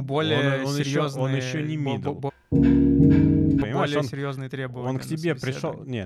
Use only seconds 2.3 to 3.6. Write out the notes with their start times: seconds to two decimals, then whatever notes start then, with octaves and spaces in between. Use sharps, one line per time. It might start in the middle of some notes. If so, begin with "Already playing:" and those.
2.52 C#2 C#3 F3 A#3
2.99 F#1 F#2 D#3 G#3
3.47 C#3